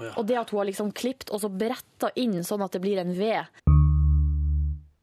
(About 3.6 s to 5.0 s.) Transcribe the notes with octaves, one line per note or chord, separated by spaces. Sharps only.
D2